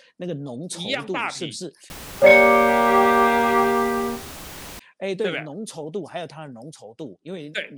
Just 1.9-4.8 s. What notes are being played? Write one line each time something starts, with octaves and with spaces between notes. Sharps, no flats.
A#3 G4 C#5 D5 C#7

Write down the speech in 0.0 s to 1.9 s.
那个浓稠度是不是？